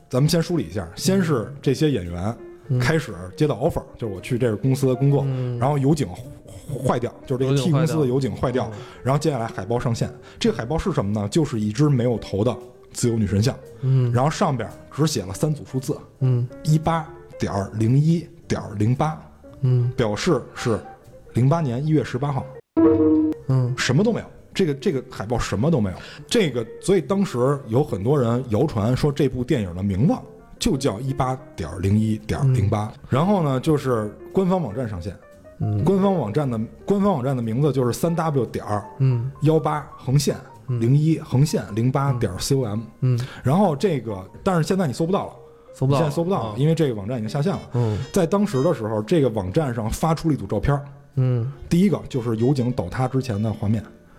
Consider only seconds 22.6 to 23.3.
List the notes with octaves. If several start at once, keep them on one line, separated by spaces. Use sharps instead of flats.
E4
A#4
D#4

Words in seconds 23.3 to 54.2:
嗯。什么都没有。这个这个海报什么都没有，这个所以当时有很多人谣传说这部电影的名字就叫一八点零一点零八，然后呢就是官方网站上线，嗯。官方网站的官方网站的名字就是三 w 点 嗯。幺八横线 零一横线零八点 com，嗯，然后这个但是现在你搜不到了，搜不到你现在搜不到了，啊因为这个网站已经下线了。嗯。在当时的时候，这个网站上发出了一组照片儿，嗯。第一个就是油井倒塌之前的画面，